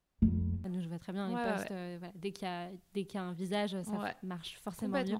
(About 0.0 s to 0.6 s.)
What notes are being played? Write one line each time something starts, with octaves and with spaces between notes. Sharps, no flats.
F2